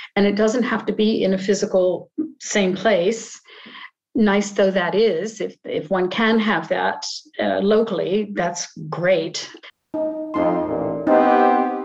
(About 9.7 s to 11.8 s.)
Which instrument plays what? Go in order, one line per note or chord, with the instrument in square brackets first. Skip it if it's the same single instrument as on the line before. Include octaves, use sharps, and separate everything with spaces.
[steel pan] D#4
[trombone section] F2 [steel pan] D#4 C6
[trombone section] A1 A#2
[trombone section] B3 C4 G4 [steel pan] D#4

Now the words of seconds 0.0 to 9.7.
and it doesn't have to be in a physical same place. Nice though that is if if one can have that uh, locally that's great.